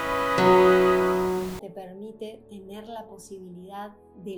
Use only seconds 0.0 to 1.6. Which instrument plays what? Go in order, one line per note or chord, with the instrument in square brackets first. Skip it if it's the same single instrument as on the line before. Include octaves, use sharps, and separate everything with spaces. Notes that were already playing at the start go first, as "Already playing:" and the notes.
Already playing: [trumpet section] C#4 E4 B4 D#5
[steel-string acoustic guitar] F#3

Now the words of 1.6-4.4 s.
te permite tener la posibilidad de